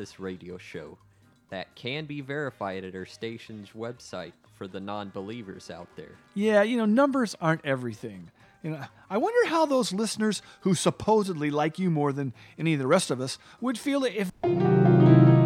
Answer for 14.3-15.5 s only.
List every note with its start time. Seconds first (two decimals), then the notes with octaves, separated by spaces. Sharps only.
14.44 C3 D#3 F#3 A3 F4
14.60 G4
14.65 F#4
14.85 F4
15.00 D#4
15.06 E4
15.27 D#4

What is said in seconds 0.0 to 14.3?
this radio show. That can be verified at our station's website for the non believers out there. Yeah, you know, numbers aren't everything. You know, I wonder how those listeners who supposedly like you more than any of the rest of us would feel if